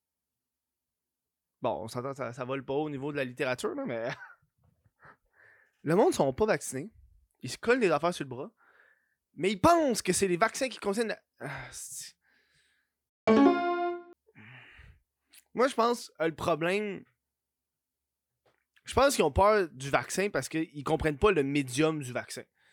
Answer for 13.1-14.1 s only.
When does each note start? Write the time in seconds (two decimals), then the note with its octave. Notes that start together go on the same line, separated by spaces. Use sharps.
13.27 A3
13.36 C#4
13.45 F4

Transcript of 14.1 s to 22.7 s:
Moi, je pense euh, le problème. Je pense qu'ils ont peur du vaccin parce qu'ils comprennent pas le médium du vaccin.